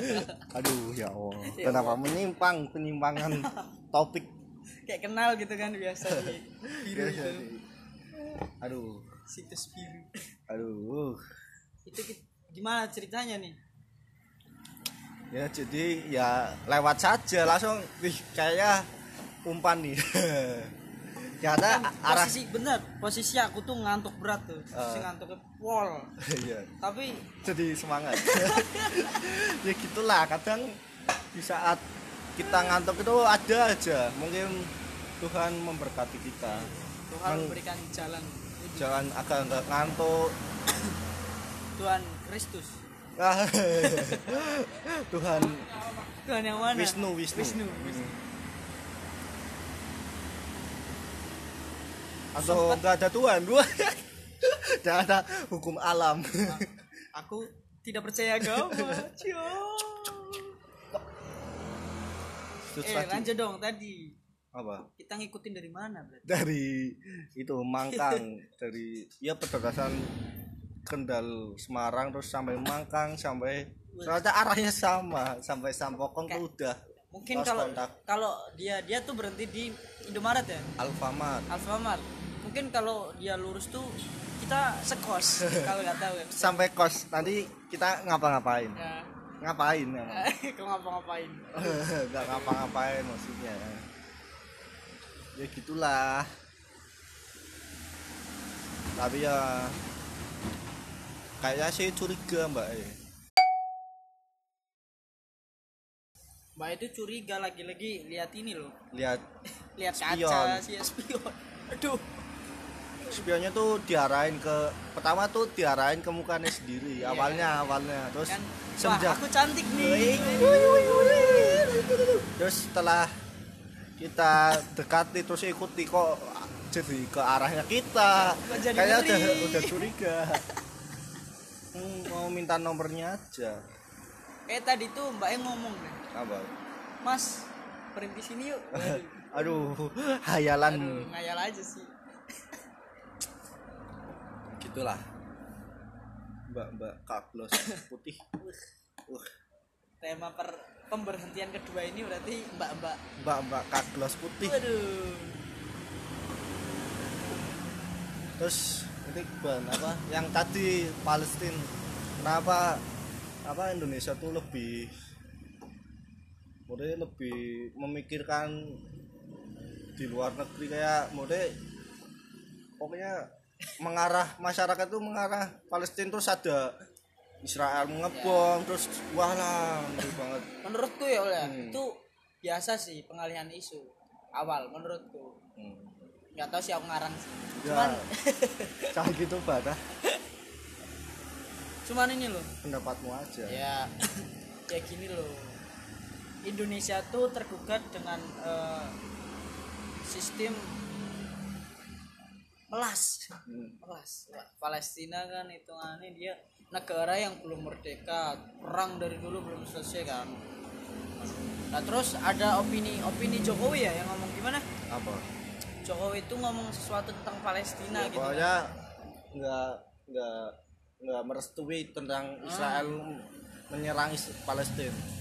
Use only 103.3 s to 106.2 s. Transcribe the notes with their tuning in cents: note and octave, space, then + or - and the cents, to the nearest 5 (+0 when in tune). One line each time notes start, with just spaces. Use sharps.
F#5 +15